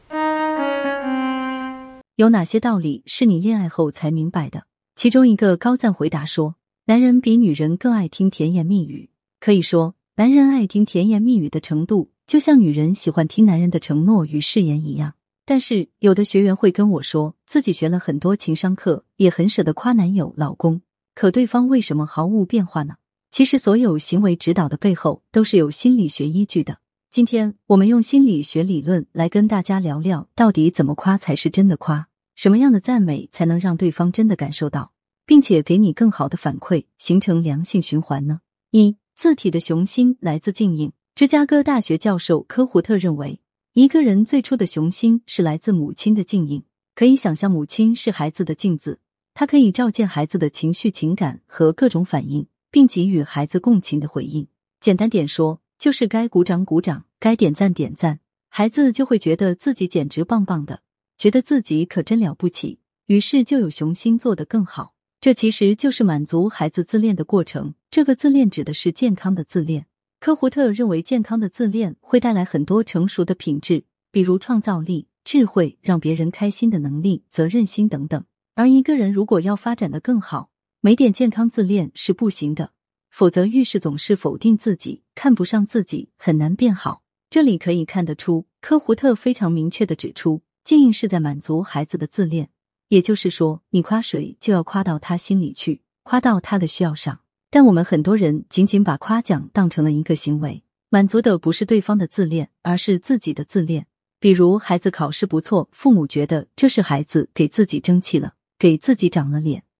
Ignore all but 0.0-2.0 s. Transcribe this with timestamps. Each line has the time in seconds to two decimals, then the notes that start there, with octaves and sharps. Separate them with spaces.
0.12 D#4
0.57 C#4
1.01 C4